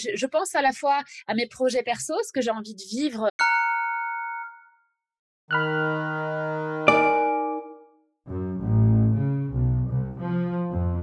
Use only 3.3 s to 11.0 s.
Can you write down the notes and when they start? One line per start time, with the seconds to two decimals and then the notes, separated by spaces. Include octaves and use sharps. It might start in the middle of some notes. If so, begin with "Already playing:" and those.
3.39 A#5 F6 F#6 C#7
5.51 D#3 B5 F6 F#6
6.88 D#4 A#4 D5 G#5
8.29 F#2
8.60 A1
9.15 C#3
9.53 B1
9.89 C2
10.21 F3
10.70 F2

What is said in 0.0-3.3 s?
Je, pense à la fois à mes projets perso, ce que j'ai envie de vivre